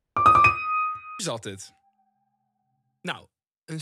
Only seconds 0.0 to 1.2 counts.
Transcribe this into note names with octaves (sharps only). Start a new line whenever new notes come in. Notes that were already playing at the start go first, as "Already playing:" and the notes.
D6
D#6
D6
D#7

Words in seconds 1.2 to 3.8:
zat dit? Nou, een